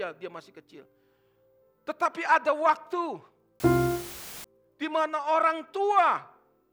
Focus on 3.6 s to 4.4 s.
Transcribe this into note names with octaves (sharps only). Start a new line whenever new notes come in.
C2 F4